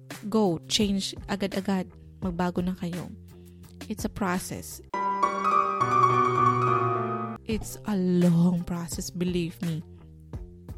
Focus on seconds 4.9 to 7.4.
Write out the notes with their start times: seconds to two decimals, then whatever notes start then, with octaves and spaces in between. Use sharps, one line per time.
4.94 G3 B5
5.23 G3 C#6
5.45 D#6
5.51 G3 D6
5.80 B2 C#6
5.91 D6
6.03 C#6
6.09 B2 D6
6.25 C#6
6.35 B2 D6
6.46 C#6
6.62 D#6
6.67 A#2 D6
6.95 A3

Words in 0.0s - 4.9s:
go, change agad-agad magbago na kayo. It's a process.